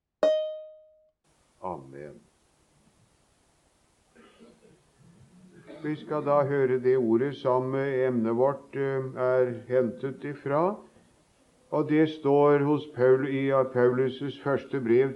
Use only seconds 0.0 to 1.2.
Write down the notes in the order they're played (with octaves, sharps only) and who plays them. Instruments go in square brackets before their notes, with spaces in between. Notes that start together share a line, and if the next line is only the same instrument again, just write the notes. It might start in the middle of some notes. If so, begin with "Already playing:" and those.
[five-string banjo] D#5